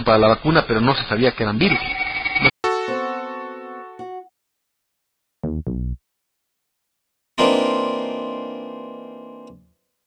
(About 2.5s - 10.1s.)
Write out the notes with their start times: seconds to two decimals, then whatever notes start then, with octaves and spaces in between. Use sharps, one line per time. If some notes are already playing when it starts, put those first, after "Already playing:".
2.64 F#4 A4
2.88 B3 C4
3.99 F#4
5.44 D#2
5.67 B1
7.38 E3 A#3 C4 D4 D#4 F4